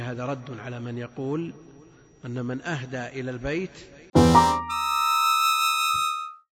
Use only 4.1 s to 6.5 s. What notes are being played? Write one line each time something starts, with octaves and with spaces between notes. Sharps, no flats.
E2 G3 B3 C4
A#5 D6
D#6 E6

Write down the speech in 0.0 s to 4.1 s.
هذا رد على من يقول أن من أهدى إلى البيت